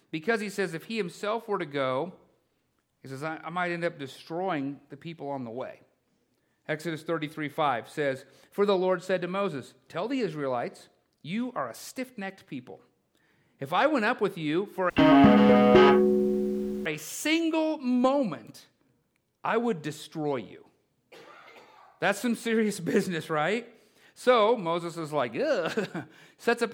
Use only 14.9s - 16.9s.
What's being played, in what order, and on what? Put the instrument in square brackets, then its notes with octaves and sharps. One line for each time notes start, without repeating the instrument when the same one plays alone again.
[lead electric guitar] D#3 [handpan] C#4
[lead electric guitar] C#3
[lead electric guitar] B2 [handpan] G#3
[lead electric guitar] B2
[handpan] B4
[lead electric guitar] C#3 [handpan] F#4